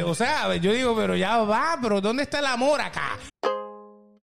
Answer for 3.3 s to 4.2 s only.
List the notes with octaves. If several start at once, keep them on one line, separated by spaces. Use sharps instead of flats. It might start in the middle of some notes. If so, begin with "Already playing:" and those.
G#3 G#4 C5